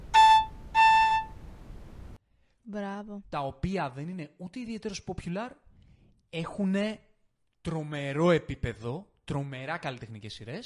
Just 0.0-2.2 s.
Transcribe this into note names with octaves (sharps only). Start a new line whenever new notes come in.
A5
A5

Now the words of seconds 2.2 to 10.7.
Μπράβο. Τα οποία δεν είναι ούτε ιδιαίτερο popular, έχουν τρομερό επίπεδο, τρομερά καλλιτεχνικές σειρές.